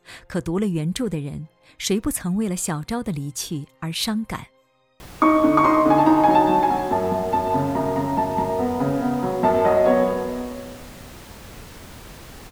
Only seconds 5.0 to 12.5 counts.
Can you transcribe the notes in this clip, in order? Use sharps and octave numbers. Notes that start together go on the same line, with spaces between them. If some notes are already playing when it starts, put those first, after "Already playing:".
D#4 C#6
D3
C#6
D#4 C6
D3 G#5
A5
D#4 A#5
F#3 G#5
A5
F#3
G#5
F#3
F#2 A5
F#2
F#2 A5
C#3
F#2 A#5
C#3 A#5
F#2 A5
F#2 A#5
B3
C#3
B3
F#3
F#2 A5
F#3 D#5
B3 C#5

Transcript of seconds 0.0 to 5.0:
可读了原著的人，谁不曾为了小昭的离去而伤感？